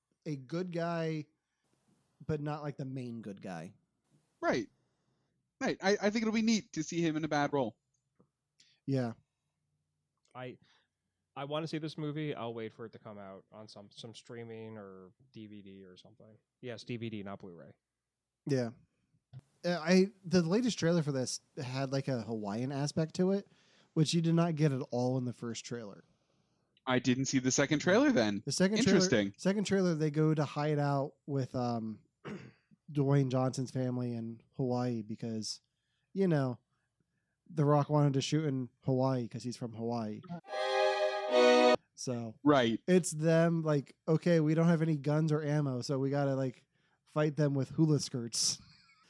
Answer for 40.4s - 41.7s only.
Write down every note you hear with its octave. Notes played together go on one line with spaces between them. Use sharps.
G4 C5 D#5 G#5
B3 D#4 F#4 B4 D#5